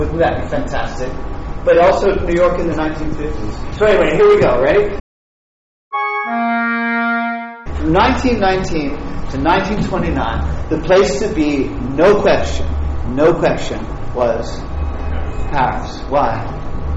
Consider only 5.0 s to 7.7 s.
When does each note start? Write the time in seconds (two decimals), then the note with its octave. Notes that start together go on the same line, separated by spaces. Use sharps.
5.93 G#4 C#6
6.27 A#3